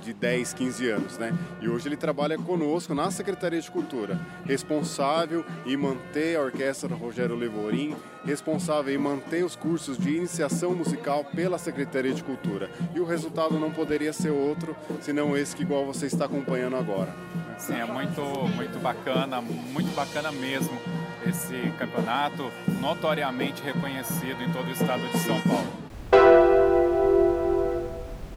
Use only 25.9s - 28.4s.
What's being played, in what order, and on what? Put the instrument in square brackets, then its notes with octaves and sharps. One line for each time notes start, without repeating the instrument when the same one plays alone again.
[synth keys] F4 G4 B4 E5